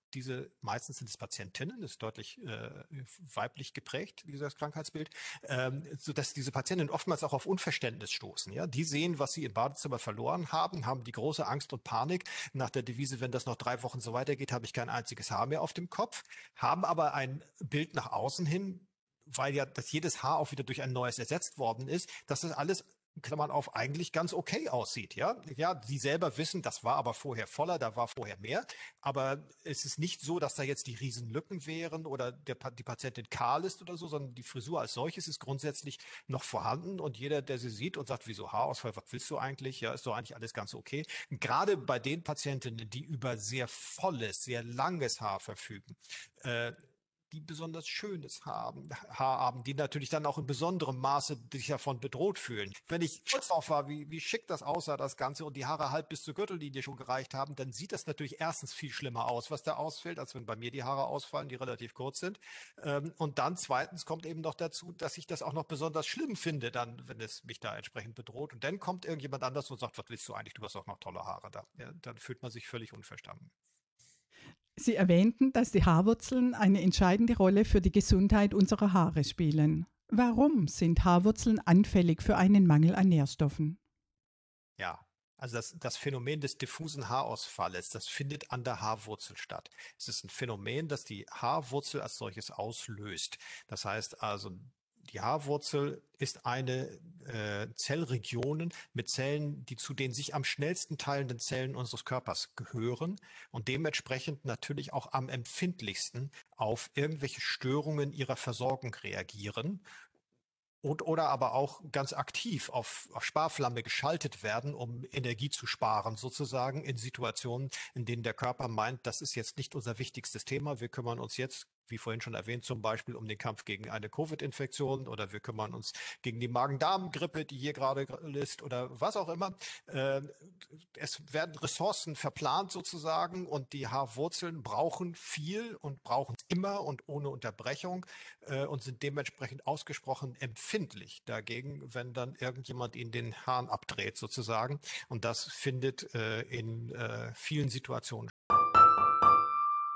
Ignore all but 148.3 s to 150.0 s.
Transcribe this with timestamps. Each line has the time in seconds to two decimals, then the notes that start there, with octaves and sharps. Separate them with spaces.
148.50 D6
148.75 E6
148.98 D6
149.22 D6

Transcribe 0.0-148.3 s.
diese, meistens sind es Patientinnen, das ist deutlich äh, weiblich geprägt, dieses Krankheitsbild, ähm, sodass diese Patientinnen oftmals auch auf Unverständnis stoßen. Ja, die sehen, was sie im Badezimmer verloren haben, haben die große Angst und Panik nach der Devise, wenn das noch drei Wochen so weitergeht, habe ich kein einziges Haar mehr auf dem Kopf, haben aber ein Bild nach außen hin, weil ja dass jedes Haar auch wieder durch ein neues ersetzt worden ist, dass das alles Klammern auf, eigentlich ganz okay aussieht, ja. Ja, sie selber wissen, das war aber vorher voller, da war vorher mehr. Aber es ist nicht so, dass da jetzt die Riesenlücken wären oder der, die Patientin kahl ist oder so, sondern die Frisur als solches ist grundsätzlich noch vorhanden und jeder, der sie sieht und sagt, wieso Haarausfall, was willst du eigentlich? Ja, ist doch eigentlich alles ganz okay. gerade bei den Patientinnen, die über sehr volles, sehr langes Haar verfügen, äh, die besonders schönes haben, Haar haben, die natürlich dann auch in besonderem Maße sich davon bedroht fühlen. Wenn ich kurz drauf war, wie, wie schick das aussah, das Ganze, und die Haare halb bis zur Gürtellinie schon gereicht haben, dann sieht das natürlich erstens viel schlimmer aus, was da ausfällt, als wenn bei mir die Haare ausfallen, die relativ kurz sind. Ähm, und dann zweitens kommt eben noch dazu, dass ich das auch noch besonders schlimm finde, dann, wenn es mich da entsprechend bedroht. Und dann kommt irgendjemand anders und sagt, was willst du eigentlich? Du hast auch noch tolle Haare da. Ja, dann fühlt man sich völlig unverstanden. Sie erwähnten, dass die Haarwurzeln eine entscheidende Rolle für die Gesundheit unserer Haare spielen. Warum sind Haarwurzeln anfällig für einen Mangel an Nährstoffen? Ja, also das, das Phänomen des diffusen Haarausfalles, das findet an der Haarwurzel statt. Es ist ein Phänomen, das die Haarwurzel als solches auslöst. Das heißt also, die Haarwurzel ist eine äh, Zellregion mit Zellen, die zu den sich am schnellsten teilenden Zellen unseres Körpers gehören und dementsprechend natürlich auch am empfindlichsten auf irgendwelche Störungen ihrer Versorgung reagieren und oder aber auch ganz aktiv auf, auf Sparflamme geschaltet werden, um Energie zu sparen, sozusagen in Situationen, in denen der Körper meint, das ist jetzt nicht unser wichtigstes Thema, wir kümmern uns jetzt wie vorhin schon erwähnt, zum Beispiel um den Kampf gegen eine Covid-Infektion oder wir kümmern uns gegen die Magen-Darm-Grippe, die hier gerade ist oder was auch immer. Äh, es werden Ressourcen verplant sozusagen und die Haarwurzeln brauchen viel und brauchen immer und ohne Unterbrechung äh, und sind dementsprechend ausgesprochen empfindlich dagegen, wenn dann irgendjemand ihnen den Hahn abdreht sozusagen. Und das findet äh, in vielen Situationen